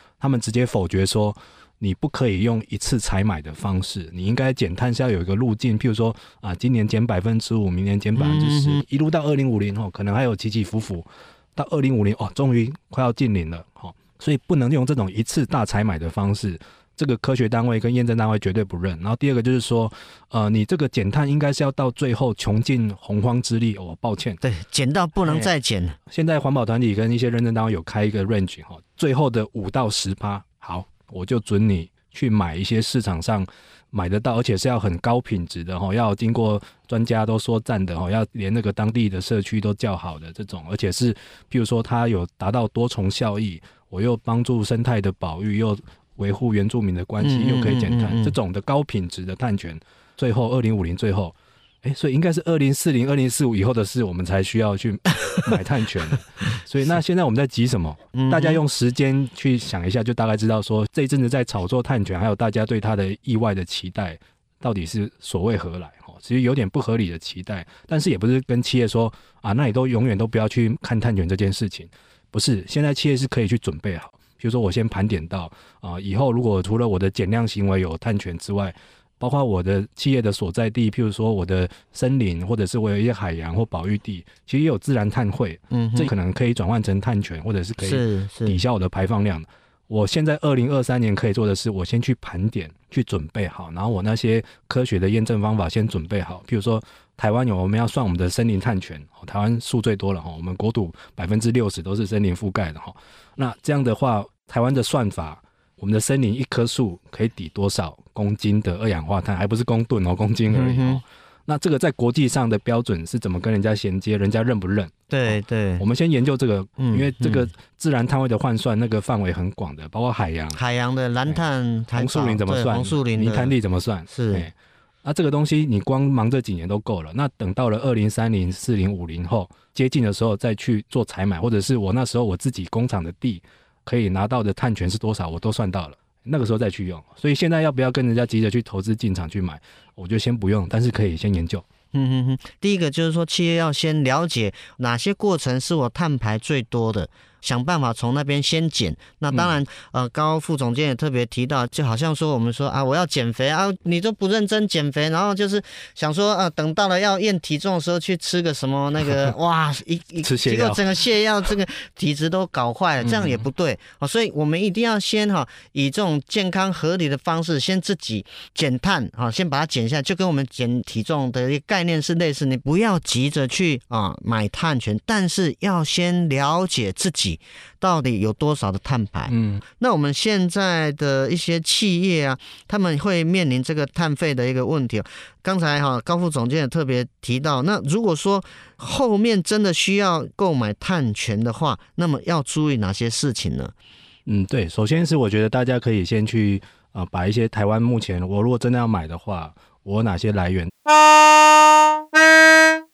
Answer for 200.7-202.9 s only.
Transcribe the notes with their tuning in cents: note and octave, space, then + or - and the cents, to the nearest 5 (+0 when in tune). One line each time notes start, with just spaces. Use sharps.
D#4 -30
D#4 +40